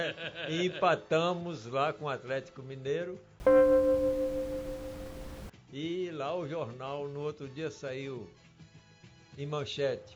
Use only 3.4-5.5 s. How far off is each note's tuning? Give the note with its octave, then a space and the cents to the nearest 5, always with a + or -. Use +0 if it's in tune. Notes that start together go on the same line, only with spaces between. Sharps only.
D4 +0 C5 +0